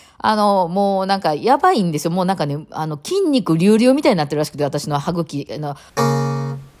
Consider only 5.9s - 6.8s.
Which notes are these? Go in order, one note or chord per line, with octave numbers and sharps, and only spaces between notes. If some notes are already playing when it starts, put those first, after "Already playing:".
C#3 A#3